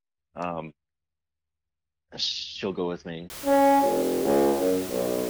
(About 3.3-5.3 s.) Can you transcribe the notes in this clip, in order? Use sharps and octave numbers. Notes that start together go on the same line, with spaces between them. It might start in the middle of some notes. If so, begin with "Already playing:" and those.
C#4
F1
C#2
F#2
B1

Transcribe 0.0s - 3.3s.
Um, she'll go with me.